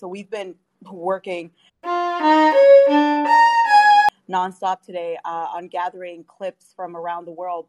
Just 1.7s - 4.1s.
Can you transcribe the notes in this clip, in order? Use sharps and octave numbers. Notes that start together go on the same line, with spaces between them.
F4
D#4
C#5
D4
A#5
G#5